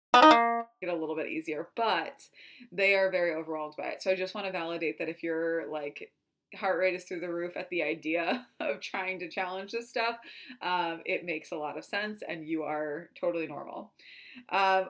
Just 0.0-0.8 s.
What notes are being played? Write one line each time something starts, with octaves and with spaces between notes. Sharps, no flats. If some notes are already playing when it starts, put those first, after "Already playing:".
B3
D#4
A#3